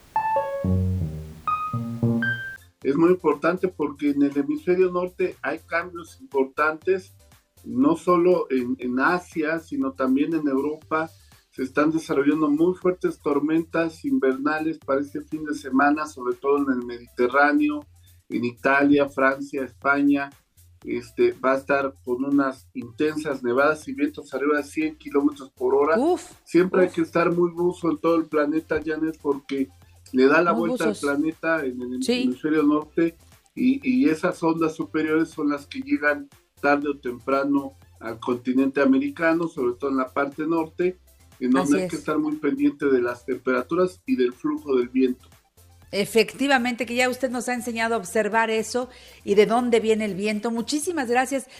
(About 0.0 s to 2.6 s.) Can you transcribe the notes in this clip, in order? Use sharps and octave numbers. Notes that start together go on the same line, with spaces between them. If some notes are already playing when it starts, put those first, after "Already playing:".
A5
C#5
F#2
D#2
D#6
A#2
A#2
G6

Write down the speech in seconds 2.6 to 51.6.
es muy importante porque en el hemisferio norte hay cambios importantes, no solo en, en Asia, sino también en Europa. Se están desarrollando muy fuertes tormentas invernales para este fin de semana, sobre todo en el Mediterráneo, en Italia, Francia, España. Este, va a estar con unas intensas nevadas y vientos arriba de 100 kilómetros por hora. Siempre hay que estar muy buzo en todo el planeta, Janet, porque le da la Muy vuelta buzos. al planeta en el Sí. hemisferio norte y, y esas ondas superiores son las que llegan tarde o temprano al continente americano, sobre todo en la parte norte, en donde Así hay que es. estar muy pendiente de las temperaturas y del flujo del viento. Efectivamente, que ya usted nos ha enseñado a observar eso y de dónde viene el viento. Muchísimas gracias.